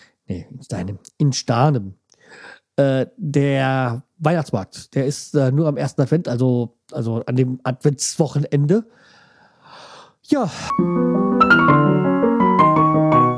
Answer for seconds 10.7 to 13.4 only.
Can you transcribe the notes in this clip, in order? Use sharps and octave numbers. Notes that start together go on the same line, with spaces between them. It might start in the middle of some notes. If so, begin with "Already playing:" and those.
Already playing: C#6
F3
B3
G3
B3
E6
E3 F6
C#6
D3 C6
F#3
C#4
A#3
F#3 B5
D#3 C6
D#3 C#6
D#3
B2 C#6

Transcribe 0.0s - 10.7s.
nee, in Starnem, in Starnem, äh, der Weihnachtsmarkt. Der ist äh, nur am ersten Advent, also, also an dem Adventswochenende. Ja,